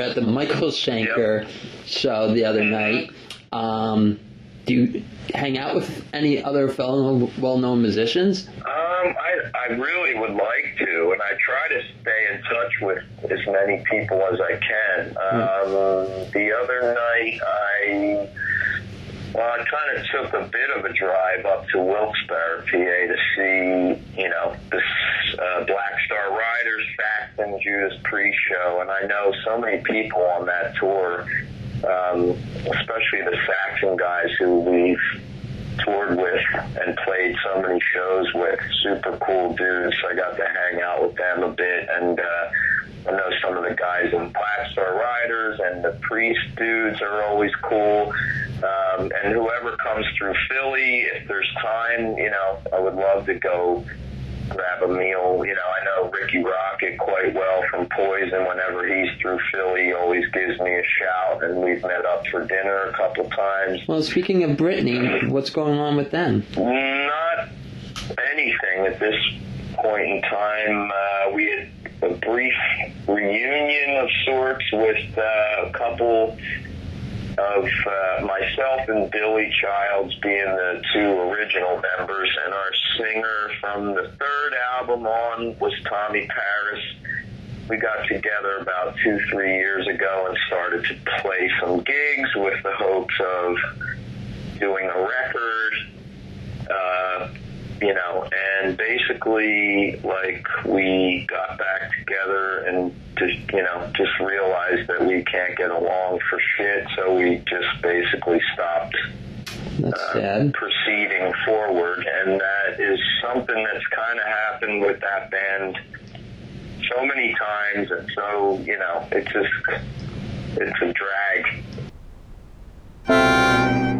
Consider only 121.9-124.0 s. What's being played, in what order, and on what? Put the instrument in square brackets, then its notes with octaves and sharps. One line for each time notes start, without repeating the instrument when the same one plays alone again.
[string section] C2 B2 [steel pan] C4 A4 E5 [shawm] F4 [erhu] G5